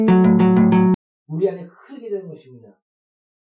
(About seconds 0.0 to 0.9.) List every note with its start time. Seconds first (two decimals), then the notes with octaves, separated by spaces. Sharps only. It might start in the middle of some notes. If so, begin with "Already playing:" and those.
Already playing: A3
0.08 F#3
0.24 A2
0.40 F#3
0.56 A2
0.72 F#3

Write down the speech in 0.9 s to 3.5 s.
우리 안에 흐르게 되는 것입니다.